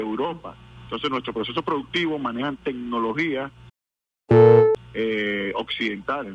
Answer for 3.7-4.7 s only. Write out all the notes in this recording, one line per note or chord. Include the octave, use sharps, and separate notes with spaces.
A#2 A4